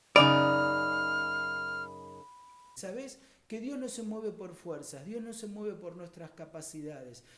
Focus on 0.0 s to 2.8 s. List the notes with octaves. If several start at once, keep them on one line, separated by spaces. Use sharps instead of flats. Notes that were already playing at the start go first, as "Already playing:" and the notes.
F#2 C#3 D#4 D5 B5 F6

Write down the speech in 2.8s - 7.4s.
¿Sabes? Que Dios no se mueve por fuerzas, Dios no se mueve por nuestras capacidades,